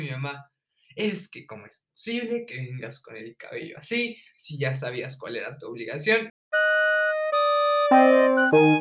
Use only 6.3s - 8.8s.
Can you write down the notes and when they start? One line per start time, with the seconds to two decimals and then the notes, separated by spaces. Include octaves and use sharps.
6.53 D#5 F#6
7.32 D5 D#6
7.91 C4 D#5
8.37 F#6
8.52 D#3 G#5